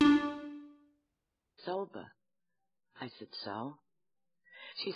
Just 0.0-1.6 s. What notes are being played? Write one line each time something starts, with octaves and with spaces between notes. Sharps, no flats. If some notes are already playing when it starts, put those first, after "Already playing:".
D4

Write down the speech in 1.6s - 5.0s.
sober. I said, so? She